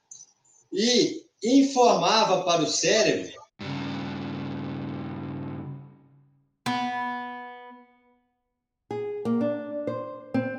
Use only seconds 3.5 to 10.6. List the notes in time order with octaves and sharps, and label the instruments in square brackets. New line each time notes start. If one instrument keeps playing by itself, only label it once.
[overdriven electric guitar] G2 C#3
[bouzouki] B3
[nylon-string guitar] G#4
A#3
D4
C5
C4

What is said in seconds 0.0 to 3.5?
e informava para o cérebro